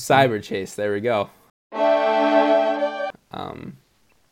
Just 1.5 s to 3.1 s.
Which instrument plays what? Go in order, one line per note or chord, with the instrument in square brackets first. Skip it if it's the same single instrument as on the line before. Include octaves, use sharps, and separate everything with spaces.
[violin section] A3 D4 A4 E5 G5
D5 G5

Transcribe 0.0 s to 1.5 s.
Cyber Chase. There we go.